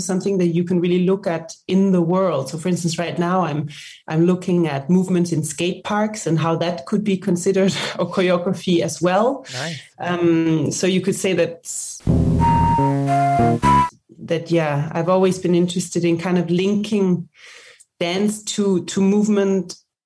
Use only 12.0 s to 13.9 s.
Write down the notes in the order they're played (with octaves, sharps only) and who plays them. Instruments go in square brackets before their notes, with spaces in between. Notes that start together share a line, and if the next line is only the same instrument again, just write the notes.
[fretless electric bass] D#1 E2 C3
[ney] A#5
[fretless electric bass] C#3
[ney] F5
[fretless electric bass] A#2 D3 D#3
[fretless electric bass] C#2 [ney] B5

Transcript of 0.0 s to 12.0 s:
something that you can really look at in the world. So, for instance, right now I'm I'm looking at movements in skate parks and how that could be considered a choreography as well. Nice. Um, so you could say that